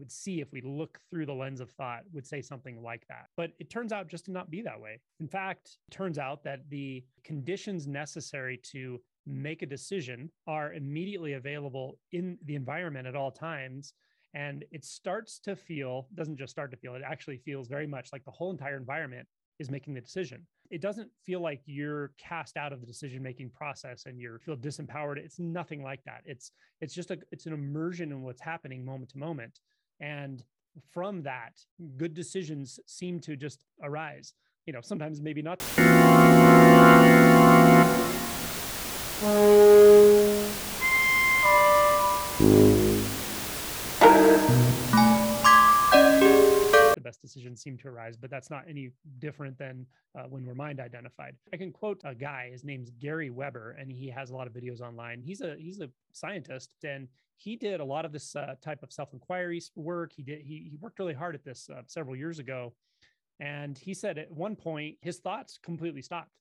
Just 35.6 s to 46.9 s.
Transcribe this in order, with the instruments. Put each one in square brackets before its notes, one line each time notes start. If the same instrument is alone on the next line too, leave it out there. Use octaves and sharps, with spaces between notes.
[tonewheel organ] E3 A#3 C4 C#4 F4 F#4
[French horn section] G#3
[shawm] C6
[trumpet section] D5 B5
[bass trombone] G#1
[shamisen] G3 F#4 A#4 [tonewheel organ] D#4 E4
[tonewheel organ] B2
[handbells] A3 G#5
C6 D6 G#6 B6
C#4 D5 D#5 F#5 G6
G4 G#4
A4 D5 F5 C#6 D6 G6